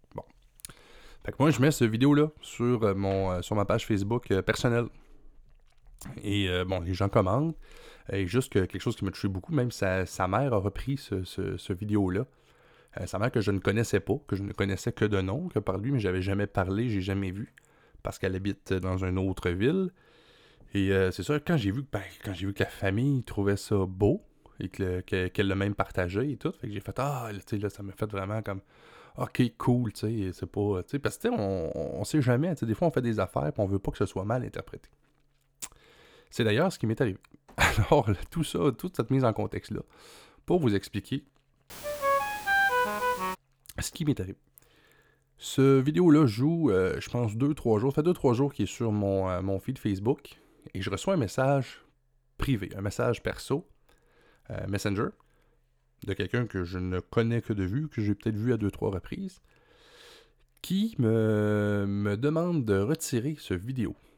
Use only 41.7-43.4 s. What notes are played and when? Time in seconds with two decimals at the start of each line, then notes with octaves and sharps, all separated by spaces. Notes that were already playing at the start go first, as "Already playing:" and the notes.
41.84 D5
42.01 C#5
42.20 G#5
42.46 G5
42.70 B4
42.85 G#3
43.00 B4
43.19 F#3